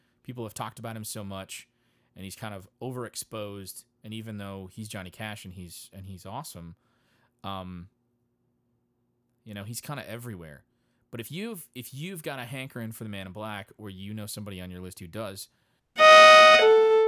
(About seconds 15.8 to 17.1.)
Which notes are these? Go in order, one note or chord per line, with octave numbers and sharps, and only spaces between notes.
D#5 F#5
A4